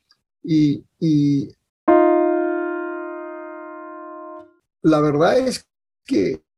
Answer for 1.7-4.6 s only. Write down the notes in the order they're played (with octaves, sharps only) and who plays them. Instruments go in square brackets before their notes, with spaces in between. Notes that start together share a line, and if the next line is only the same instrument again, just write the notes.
[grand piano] D#4 F4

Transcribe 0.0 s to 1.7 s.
y, y